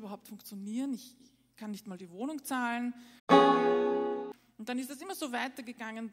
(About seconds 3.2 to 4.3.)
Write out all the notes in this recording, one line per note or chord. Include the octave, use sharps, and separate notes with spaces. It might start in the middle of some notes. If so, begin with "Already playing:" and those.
F3 B3 C#4 E4 G#4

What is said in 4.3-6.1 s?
Und dann ist das immer so weitergegangen,